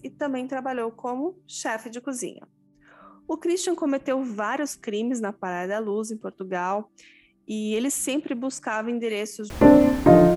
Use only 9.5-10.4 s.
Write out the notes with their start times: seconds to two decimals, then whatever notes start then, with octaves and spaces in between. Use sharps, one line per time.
9.61 D#2 C4 D4
10.06 D3 F3 D#4 F4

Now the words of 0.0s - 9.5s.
e também trabalhou como chefe de cozinha. O Christian cometeu vários crimes na Praia da Luz, em Portugal, e ele sempre buscava endereços